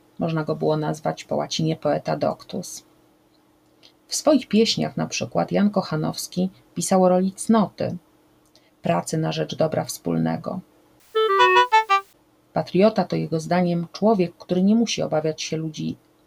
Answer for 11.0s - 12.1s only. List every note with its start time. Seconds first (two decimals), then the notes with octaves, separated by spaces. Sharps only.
11.15 A4
11.28 G4
11.39 F#4 B4
11.56 B4
11.73 A4
11.90 G4